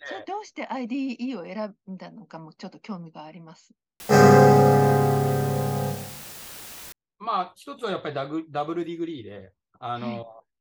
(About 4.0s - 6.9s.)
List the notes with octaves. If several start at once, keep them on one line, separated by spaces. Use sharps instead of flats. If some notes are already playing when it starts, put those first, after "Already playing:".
C#2 G#2 F3 G3 B3